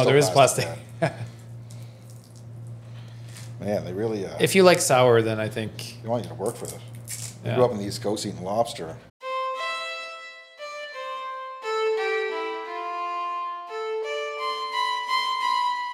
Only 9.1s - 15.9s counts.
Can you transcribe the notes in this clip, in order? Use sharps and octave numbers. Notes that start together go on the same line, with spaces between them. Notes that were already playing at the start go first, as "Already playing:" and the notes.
C5
E5
D5
C5
A4
G4
E4
F4
A4
D5
C6
B5
C6
B5